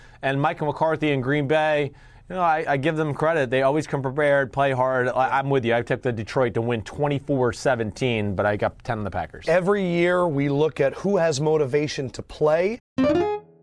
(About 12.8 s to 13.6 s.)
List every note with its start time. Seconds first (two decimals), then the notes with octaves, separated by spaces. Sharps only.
12.98 C4
13.04 D5
13.09 D#4
13.15 F4
13.20 G#4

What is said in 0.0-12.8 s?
and Michael McCarthy in Green Bay. You know, I, I give them credit. They always come prepared, play hard. I, I'm with you. I took the Detroit to win 24-17, but I got 10 on the Packers. Every year we look at who has motivation to play.